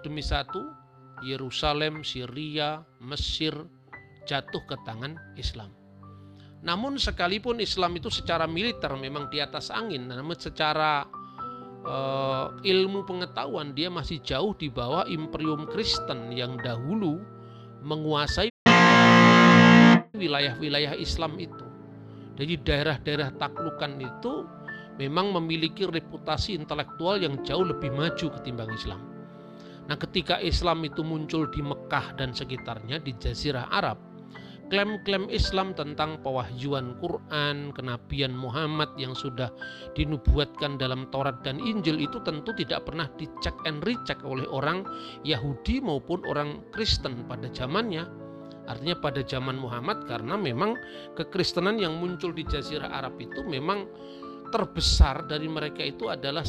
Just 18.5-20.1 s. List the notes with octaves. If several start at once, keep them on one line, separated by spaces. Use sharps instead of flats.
F3 A#3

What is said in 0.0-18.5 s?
demi satu Yerusalem, Syria, Mesir jatuh ke tangan Islam. Namun sekalipun Islam itu secara militer memang di atas angin, namun secara uh, ilmu pengetahuan dia masih jauh di bawah imperium Kristen yang dahulu menguasai